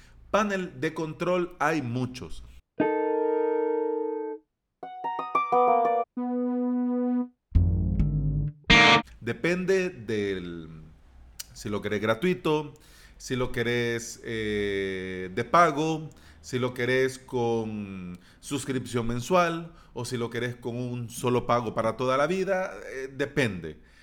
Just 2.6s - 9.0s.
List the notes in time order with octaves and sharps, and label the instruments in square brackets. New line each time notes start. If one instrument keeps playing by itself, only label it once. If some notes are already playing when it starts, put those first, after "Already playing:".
[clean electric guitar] D#4 A4 [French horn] A#4
[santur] F#5
A#5
D#6
D6
B3
A#3
D5
[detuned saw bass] B3
[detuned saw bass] G#1 [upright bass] F2
[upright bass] D3
[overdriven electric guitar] D3 A#3 [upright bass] G#3 D#4